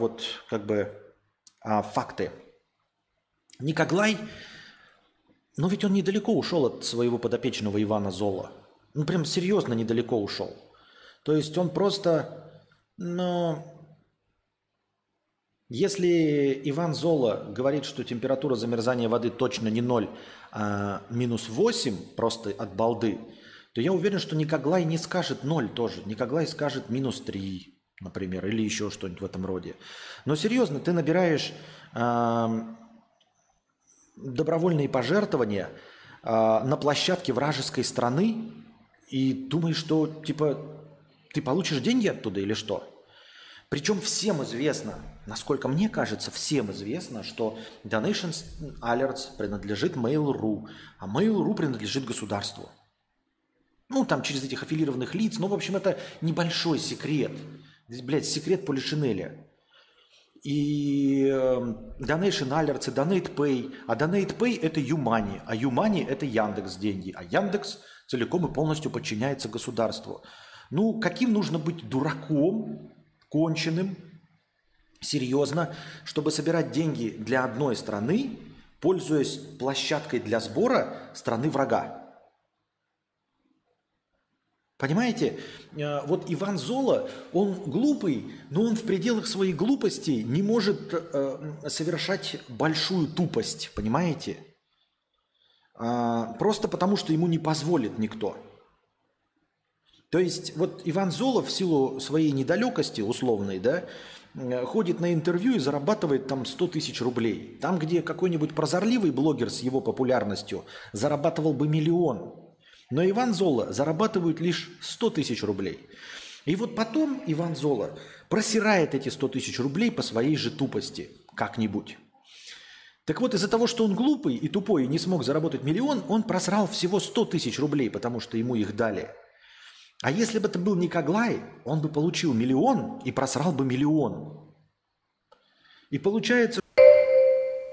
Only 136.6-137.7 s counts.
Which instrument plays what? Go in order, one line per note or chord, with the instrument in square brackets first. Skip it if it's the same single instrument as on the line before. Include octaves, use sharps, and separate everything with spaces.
[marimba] C5 D5